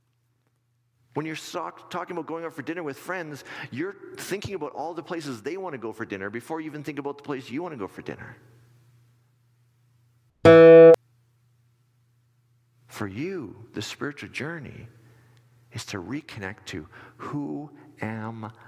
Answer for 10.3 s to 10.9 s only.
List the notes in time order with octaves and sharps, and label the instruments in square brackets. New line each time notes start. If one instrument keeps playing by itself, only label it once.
[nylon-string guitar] E3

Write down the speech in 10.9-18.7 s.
For you, the spiritual journey is to reconnect to who am